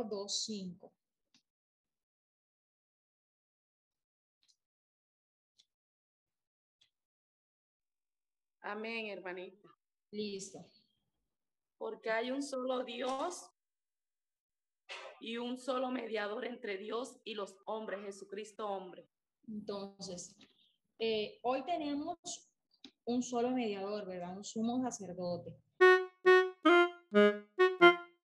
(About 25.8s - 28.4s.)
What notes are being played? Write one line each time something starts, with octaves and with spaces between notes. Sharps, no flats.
F#4
F#4
D#4
F4
G#3
F#4
F4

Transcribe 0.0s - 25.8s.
2.5. Amén, hermanita. Listo. Porque hay un solo Dios y un solo mediador entre Dios y los hombres, Jesucristo hombre. Entonces, eh, hoy tenemos un solo mediador, ¿verdad? Un sumo sacerdote.